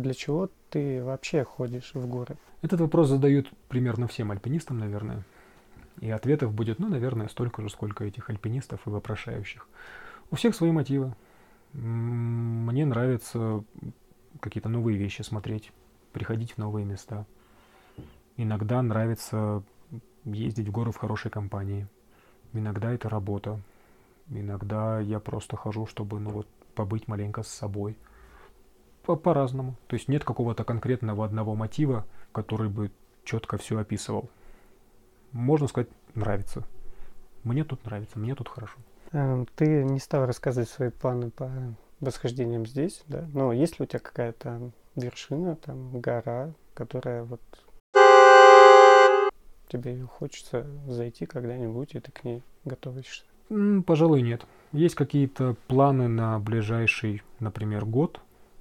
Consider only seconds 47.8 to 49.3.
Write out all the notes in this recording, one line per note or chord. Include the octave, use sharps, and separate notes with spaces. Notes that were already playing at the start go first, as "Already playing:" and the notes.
G4 G#4 C5 F#6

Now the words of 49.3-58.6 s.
тебе хочется зайти когда-нибудь, и ты к ней готовишься? Пожалуй, нет. Есть какие-то планы на ближайший, например, год.